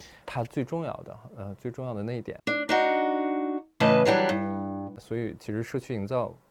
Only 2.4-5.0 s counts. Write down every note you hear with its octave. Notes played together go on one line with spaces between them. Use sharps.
D4
D4 D#4 F#4
A2 C#3 E3 B4 D#5 A5
E3 F#3 G3 D4
G2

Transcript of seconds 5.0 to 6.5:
所以其实社区营造，